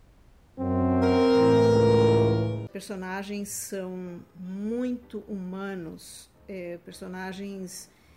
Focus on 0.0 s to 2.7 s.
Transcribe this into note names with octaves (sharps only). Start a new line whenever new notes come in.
F#2 C4
A#4
A2 E3
C#2